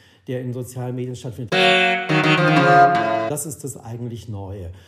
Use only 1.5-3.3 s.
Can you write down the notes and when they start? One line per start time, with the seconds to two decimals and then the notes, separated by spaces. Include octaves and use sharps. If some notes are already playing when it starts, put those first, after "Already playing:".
1.52 F#3 A#3
2.09 D#3 F#3
2.24 D#3 F#3
2.37 F3
2.48 D#3
2.56 C#3 F3
2.95 A2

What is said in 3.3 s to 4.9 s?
Das ist das eigentlich Neue.